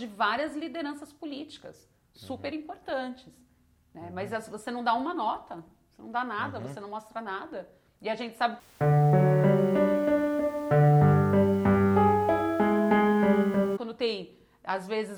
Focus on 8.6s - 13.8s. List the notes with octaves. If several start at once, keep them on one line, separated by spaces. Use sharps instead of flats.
D3
F#3
G3
D4
D4
D4
D3
G2
G3
G2
G#4
E4
G#3
G#3
G3
G3